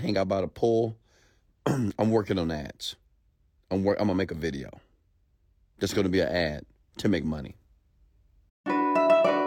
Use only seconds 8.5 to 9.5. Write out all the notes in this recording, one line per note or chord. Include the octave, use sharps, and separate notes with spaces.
D4 F#4 B4
E5
E5
D4 F#4 B4 D5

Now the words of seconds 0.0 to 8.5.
hang out by the pool, I'm working on ads. I'm work. I'm gonna make a video. That's gonna be an ad to make money.